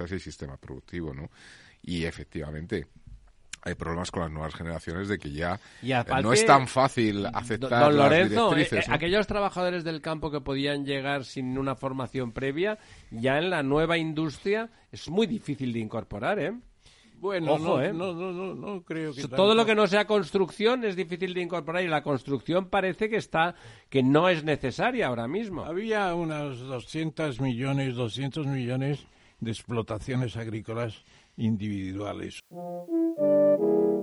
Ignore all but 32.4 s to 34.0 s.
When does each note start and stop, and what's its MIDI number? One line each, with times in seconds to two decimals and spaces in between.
32.52 32.79 53
32.89 33.09 64
33.18 33.53 50
33.18 33.53 55
33.18 33.53 62
33.18 33.53 74
33.58 33.99 52
33.58 33.99 55
33.58 33.99 58
33.58 33.99 64
33.58 33.99 68